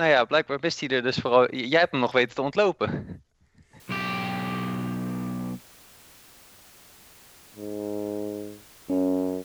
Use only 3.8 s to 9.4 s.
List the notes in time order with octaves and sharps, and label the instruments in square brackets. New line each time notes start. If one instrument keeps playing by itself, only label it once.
[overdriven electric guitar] B1 G4
[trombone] G#2
[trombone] F#2 [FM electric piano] C#4